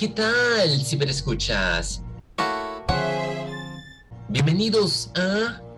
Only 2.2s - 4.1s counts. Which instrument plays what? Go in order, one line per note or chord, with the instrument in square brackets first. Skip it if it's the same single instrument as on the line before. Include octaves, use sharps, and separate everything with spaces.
[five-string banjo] A3 A#3 F#4 [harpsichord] E4 A4 C#5
[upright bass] D3 C4 [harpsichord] F3 [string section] G#4 C5 E5 [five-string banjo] C#5 F#5
[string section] A6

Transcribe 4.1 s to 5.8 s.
Bienvenidos a